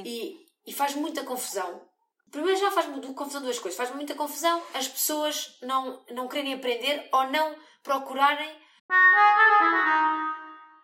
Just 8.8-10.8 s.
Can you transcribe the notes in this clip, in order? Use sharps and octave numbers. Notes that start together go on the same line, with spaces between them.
F#4
G#4
A4
G#4
E4
F#4
D#4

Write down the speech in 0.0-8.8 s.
E, e faz muita confusão. Primeiro já faz confusão duas coisas. Faz muita confusão as pessoas não, não quererem aprender ou não procurarem